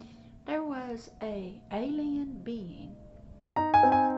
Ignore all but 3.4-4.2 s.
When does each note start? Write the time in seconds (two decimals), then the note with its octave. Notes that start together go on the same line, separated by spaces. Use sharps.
3.56 D#4 A#5
3.74 G#5
3.83 C4
3.92 G#5